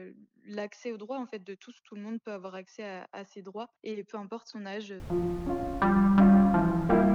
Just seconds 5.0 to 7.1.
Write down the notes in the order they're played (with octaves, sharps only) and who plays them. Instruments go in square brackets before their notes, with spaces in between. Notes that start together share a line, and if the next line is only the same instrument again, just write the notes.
[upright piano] F3
C#4 F4
[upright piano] F3 [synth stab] G3
[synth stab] G3 [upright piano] C#4 F4
[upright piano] E3 [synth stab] F3
[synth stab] G3 [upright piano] A#3 E4